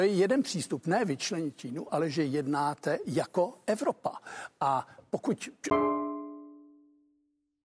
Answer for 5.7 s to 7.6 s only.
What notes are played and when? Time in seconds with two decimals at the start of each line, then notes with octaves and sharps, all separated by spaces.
5.71 D4 G#4 E5 C6 D6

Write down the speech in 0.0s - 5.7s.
je jeden přístup, ne vyčlenit Čínu, ale že jednáte jako Evropa. A pokud